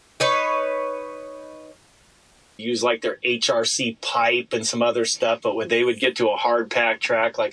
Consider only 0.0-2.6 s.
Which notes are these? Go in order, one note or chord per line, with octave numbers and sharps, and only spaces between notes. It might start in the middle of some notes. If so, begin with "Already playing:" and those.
D#4 B4 C#5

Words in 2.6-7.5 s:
use like their HRC pipe and some other stuff. But when they would get to a hard pack track like